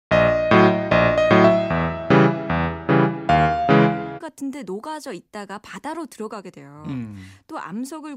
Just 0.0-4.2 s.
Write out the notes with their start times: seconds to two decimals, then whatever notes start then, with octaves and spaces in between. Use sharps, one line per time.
0.11 A#1 D#5
0.51 A2 F#3
0.91 A#1 D#5
1.18 D#5
1.30 A2 F#3
1.44 E5
1.70 E2
2.10 C#3 E3 G3
2.50 E2
2.89 C#3 E3 G3
3.29 D#2 F5
3.69 C#3 E3 G#3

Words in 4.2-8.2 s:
같은데 녹아져 있다가 바다로 들어가게 돼요. 음. 또 암석을